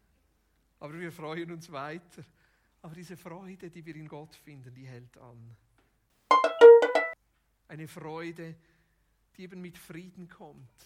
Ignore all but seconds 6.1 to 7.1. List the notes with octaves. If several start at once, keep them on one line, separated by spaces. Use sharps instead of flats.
C6
E5
A#4
B4
E5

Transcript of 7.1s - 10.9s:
Eine Freude, die eben mit Frieden kommt,